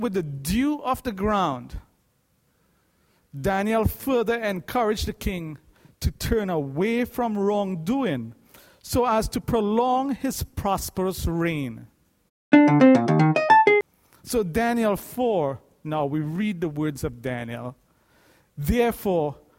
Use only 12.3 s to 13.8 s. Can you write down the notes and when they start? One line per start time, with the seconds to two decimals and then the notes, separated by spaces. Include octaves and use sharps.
12.53 D4
12.68 D3
12.81 C4
12.95 A#2
13.08 D#2
13.19 D#3
13.36 D#5
13.50 A5
13.67 G#4